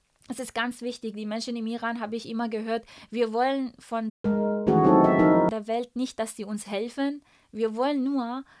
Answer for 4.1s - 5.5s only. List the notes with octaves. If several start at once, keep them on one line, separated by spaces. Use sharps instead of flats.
G#3 A#4
D#3 E3 A3 C#4 F#4 G#4
F#3 C4 D#4 F#4 A4
E5
F3 D#4 E4 A#4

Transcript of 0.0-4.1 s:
Es ist ganz wichtig, die Menschen im Iran habe ich immer gehört, wir wollen von